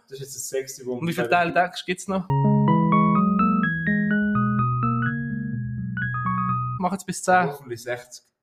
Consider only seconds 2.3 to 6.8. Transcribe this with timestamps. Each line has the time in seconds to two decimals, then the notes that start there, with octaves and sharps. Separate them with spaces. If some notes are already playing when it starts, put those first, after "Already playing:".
Already playing: C#3 A#5
2.44 G#3
2.68 E3 B5
2.92 G#3 C#6
3.15 F#3 D#6
3.39 A#3 E6
3.63 E3 G#6
3.87 G#3 A#6
4.11 G#3 F#6
4.35 B2 D#6
4.59 B2 D#6
4.83 A#3 E6
5.02 F#6
5.06 C#3 G#6
5.30 G#3
5.53 B2
5.78 F#3
5.97 F#6
6.02 B2 G#6
6.14 D#6
6.25 F#3 C#6
6.38 D#6
6.49 B2 D#6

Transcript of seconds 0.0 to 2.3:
Das ist jetzt das sechste, wo Und wie viele Teile denkst du, gibt es noch?